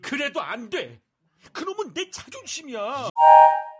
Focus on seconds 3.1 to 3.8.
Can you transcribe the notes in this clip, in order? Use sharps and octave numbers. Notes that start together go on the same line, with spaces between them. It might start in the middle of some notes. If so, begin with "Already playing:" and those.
D#5 G5 G#5 A#5